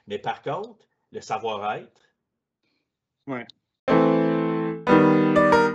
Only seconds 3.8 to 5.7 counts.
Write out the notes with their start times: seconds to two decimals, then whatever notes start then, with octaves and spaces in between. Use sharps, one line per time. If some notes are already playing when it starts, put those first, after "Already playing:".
3.88 E3 A3 C4
4.87 D#3 G3 B3
5.36 D5
5.52 A#4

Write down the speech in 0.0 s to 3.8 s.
Mais par contre, le savoir-être. Ouais.